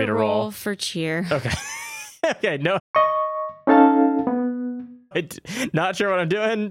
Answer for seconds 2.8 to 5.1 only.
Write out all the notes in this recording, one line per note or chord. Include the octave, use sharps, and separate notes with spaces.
D#5 C#6
C#4 D#4 A4 F5 A5
B3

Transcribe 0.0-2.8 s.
me to to roll, roll. for cheer. Okay. okay. No,